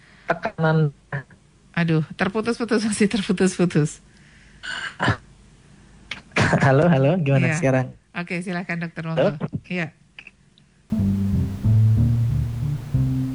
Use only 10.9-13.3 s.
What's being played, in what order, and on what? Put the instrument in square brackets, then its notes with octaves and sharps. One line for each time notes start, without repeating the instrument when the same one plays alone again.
[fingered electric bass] A3
G1 G2 G3
F2 C3
F1 A2 A3
D#2 A#2 D3 A#3
D2
D3
C2 C3 C4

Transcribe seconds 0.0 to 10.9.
Tekanan. Aduh, terputus-putus masih terputus-putus. Halo, halo, gimana ya. sekarang? Oke, silakan dokter Monggo. Iya.